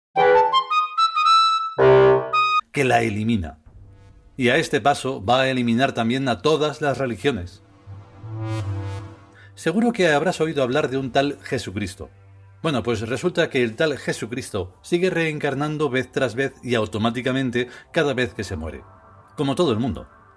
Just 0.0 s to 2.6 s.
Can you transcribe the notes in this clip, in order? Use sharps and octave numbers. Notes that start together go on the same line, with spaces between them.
E2 E3 G5
A5
C6
D#6
E6
D#6
E6
C2 C3
D#6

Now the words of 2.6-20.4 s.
que la elimina. Y a este paso va a eliminar también a todas las religiones. Seguro que habrás oído hablar de un tal Jesucristo. Bueno, pues resulta que el tal Jesucristo sigue reencarnando vez tras vez y automáticamente cada vez que se muere. Como todo el mundo.